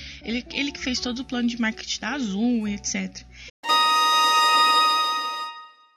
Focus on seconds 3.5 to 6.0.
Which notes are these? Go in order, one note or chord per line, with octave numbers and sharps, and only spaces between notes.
A#5 D#6